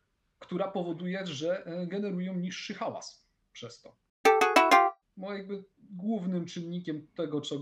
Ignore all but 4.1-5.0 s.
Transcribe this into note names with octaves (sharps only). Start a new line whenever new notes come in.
G4 A4
F#4 G#4
E4 F#4
F4 G4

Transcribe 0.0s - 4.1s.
która powoduje, że e, generują niższy hałas przez to.